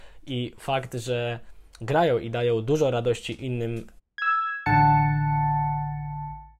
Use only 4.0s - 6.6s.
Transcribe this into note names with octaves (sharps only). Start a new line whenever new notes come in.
E6 G#6
A1 D3 F#5 A5 A6 C#7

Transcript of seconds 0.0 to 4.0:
i fakt, że grają i dają dużo radości innym